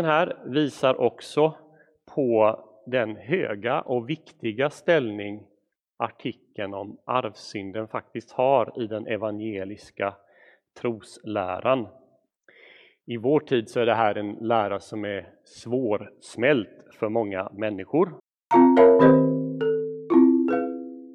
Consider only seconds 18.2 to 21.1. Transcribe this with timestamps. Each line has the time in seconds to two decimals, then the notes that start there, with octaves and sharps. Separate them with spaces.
18.51 C4 F4 F5 A#5
18.77 A#4 C#5 E5 F5 A5 B5
18.99 D#3 C4 G4 B4 C5 D#5
19.61 A4
20.10 C4 E4 F4
20.48 G#4 B4 F5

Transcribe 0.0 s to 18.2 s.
här visar också på den höga och viktiga ställning artikeln om arvsynden faktiskt har i den evangeliska trosläran. I vår tid så är det här en lära som är svårsmält för många människor,